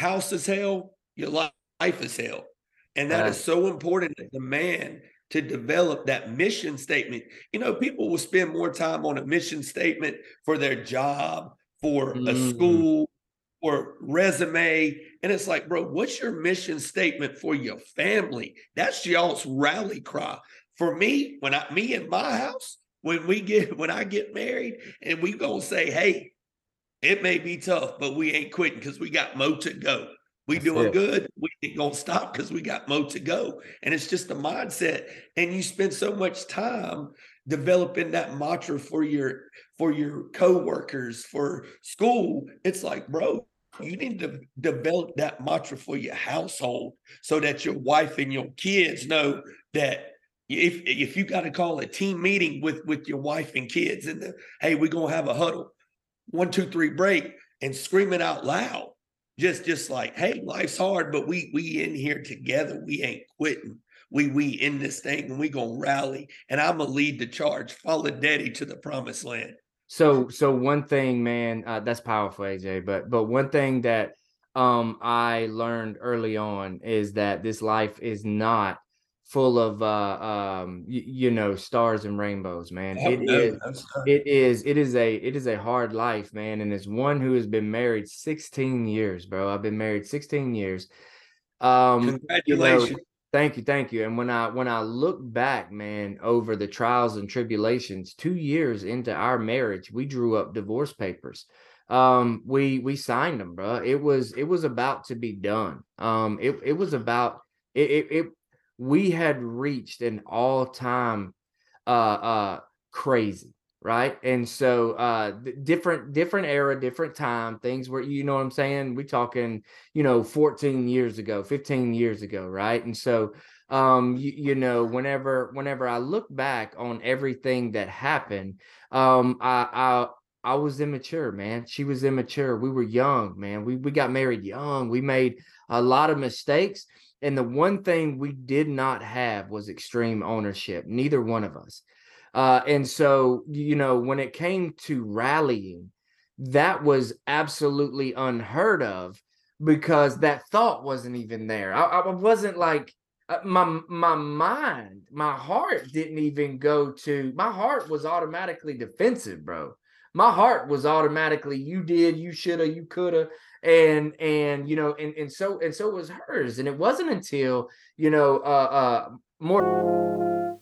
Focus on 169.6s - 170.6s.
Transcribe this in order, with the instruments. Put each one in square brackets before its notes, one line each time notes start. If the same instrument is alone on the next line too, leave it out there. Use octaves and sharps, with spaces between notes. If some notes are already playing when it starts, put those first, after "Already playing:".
Already playing: [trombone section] G#2 F3 G#3 F#4
F4
F4